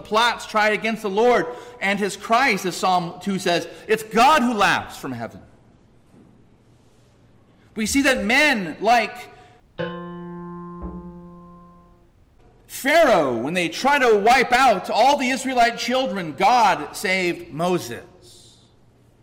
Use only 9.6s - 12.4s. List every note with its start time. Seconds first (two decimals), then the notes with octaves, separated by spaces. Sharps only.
9.79 F3 B4 C5
10.82 B1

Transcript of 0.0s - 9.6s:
plots tried against the Lord and his Christ, as Psalm 2 says, it's God who laughs from heaven. We see that men like